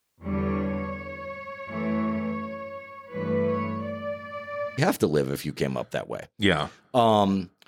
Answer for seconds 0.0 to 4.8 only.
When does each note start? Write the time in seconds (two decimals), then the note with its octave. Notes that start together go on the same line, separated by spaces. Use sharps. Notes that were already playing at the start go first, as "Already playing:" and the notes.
0.24 E2 D3 G3 C#5
1.68 F#2 E3 A3
3.10 G2 E3 A3 B4
3.47 C#5
3.82 D5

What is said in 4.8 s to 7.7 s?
have to live if you came up that way. Yeah. Um,